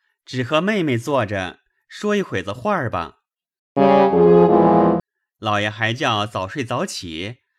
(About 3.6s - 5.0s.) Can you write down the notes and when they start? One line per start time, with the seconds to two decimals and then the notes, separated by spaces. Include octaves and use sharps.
3.77 C#3 G3
4.13 F2 F3 G#4
4.48 E2 A#2 E3 F3 G#3 B3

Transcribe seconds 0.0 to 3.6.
只和妹妹坐着说一会子话儿吧。